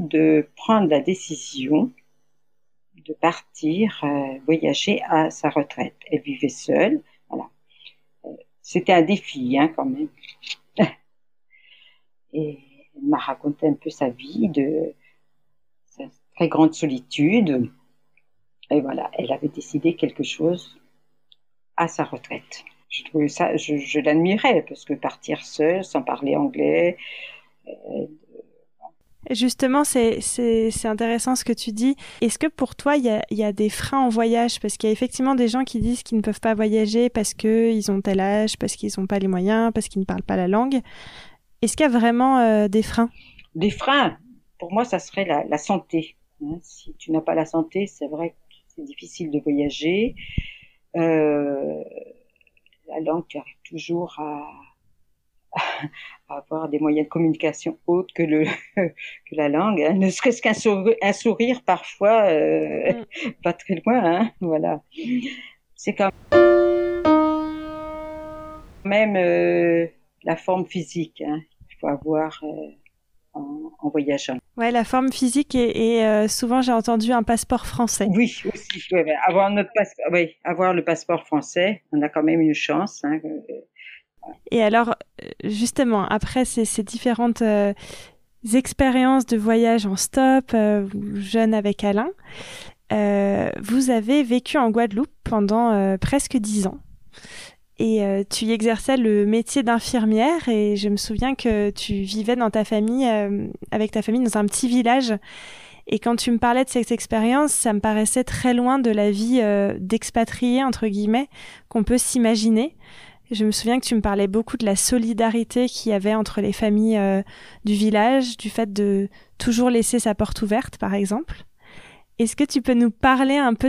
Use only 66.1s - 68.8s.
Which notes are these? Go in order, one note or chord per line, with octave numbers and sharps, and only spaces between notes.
F4 D5
D#4